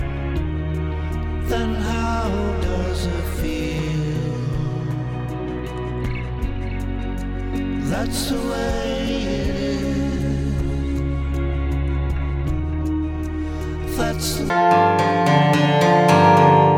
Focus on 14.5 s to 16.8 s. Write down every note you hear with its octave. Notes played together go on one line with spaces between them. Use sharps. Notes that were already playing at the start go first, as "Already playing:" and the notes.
Already playing: F3 F4 A4
G2
F3
D3
D3
F3
G2 A#3
D3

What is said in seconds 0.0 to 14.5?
Then how does it feel? That's the